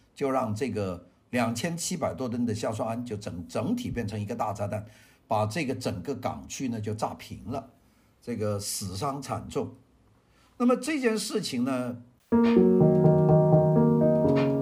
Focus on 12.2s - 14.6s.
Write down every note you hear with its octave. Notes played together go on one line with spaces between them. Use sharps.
A#3
F#3
D#3
D#3
D#3
D#3
A#3
D#4
C#3